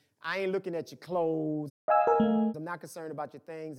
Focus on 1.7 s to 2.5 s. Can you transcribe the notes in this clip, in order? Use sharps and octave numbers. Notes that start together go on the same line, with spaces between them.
D#5 F5 G#5 E6
A#4 G#5
A3